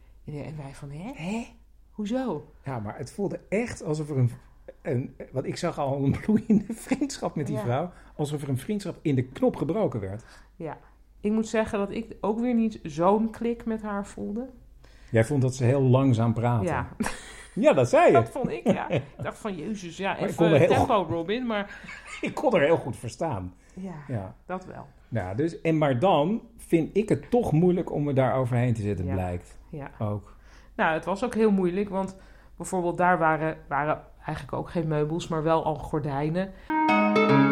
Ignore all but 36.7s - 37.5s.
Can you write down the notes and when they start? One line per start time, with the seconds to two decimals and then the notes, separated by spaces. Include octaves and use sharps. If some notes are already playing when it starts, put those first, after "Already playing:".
Already playing: D#4
36.88 G#3 F#5
37.16 A4
37.29 C#3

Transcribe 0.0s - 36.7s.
En wij van hè? Hè? Hoezo? Ja, maar het voelde echt alsof er een... een wat ik zag al een bloeiende vriendschap met die Ja. vrouw. Alsof er een vriendschap in de knop gebroken werd. Ja. Ik moet zeggen dat ik ook weer niet zo'n klik met haar voelde. Jij vond dat ze heel langzaam praatte. Ja, Ja, dat zei je. dat vond ik ja. Ik dacht van jezus, ja, er even heel tempo Robin. Maar Ik kon er heel goed verstaan. ja, Ja. dat wel. Nou, dus, en maar dan vind ik het toch moeilijk om me daar overheen te zetten, Ja. blijkt. Ja. Ook. Nou, het was ook heel moeilijk, want bijvoorbeeld daar waren, waren eigenlijk ook geen meubels, maar wel al gordijnen.